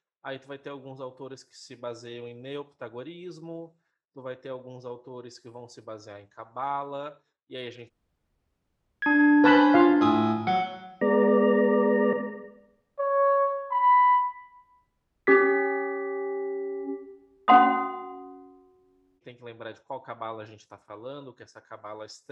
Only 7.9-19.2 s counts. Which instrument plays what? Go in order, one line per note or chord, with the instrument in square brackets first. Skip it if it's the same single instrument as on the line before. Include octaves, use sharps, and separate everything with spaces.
[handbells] D4 G#6
[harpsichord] C#4 C5 [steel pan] B4 A5 B5
[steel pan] F4 F5
[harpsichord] A2 G#5 D#6
[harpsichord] F#3 [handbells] F#5
[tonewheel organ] G#3 B3 D5 A#5
[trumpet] C#5
B5
[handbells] C#4 G4 B6
[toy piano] C#4 F#4 F#5 C6 D#6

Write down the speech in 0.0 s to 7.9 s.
aí tu vai ter alguns autores que se baseiam em neopitagorismo, tu vai ter alguns autores que vão se basear em cabala, e aí a gente